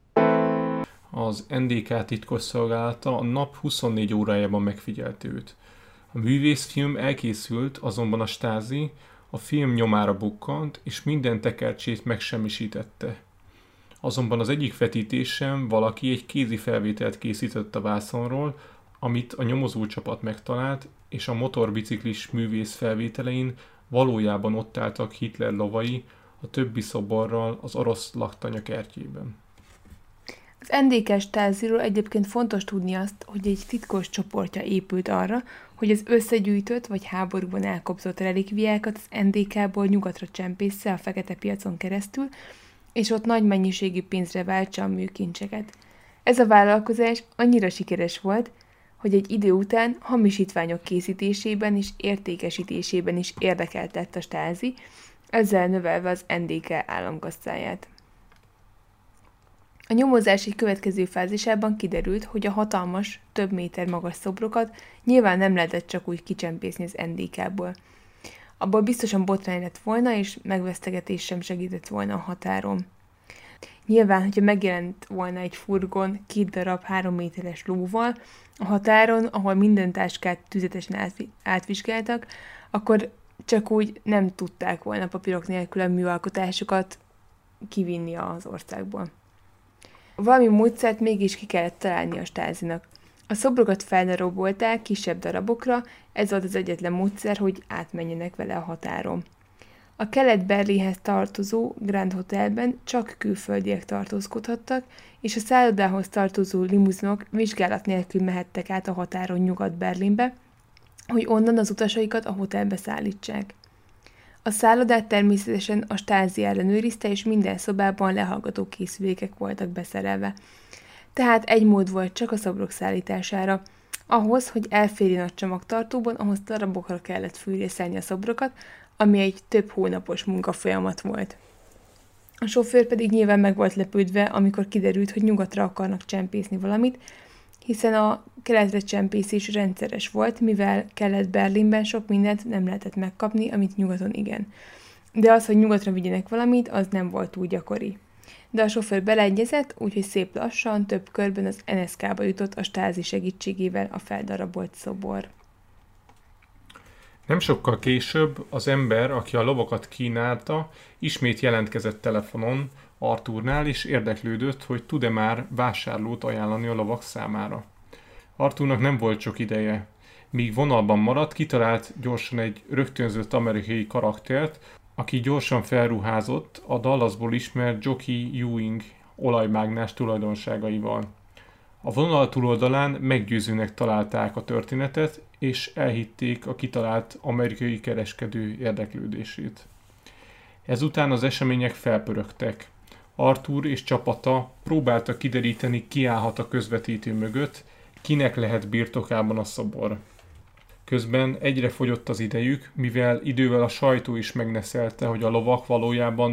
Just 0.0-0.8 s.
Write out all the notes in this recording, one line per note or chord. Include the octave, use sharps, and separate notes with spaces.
E3 A3 C4 A4 B4